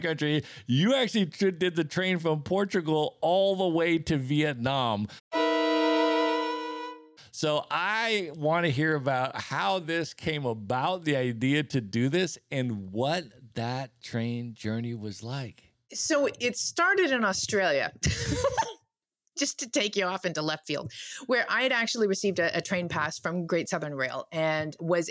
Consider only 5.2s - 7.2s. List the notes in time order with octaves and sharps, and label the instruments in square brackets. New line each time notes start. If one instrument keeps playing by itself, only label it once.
[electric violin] D#4 A#4 [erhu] B4 [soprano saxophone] E5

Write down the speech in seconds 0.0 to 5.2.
country. You actually did the train from Portugal all the way to Vietnam.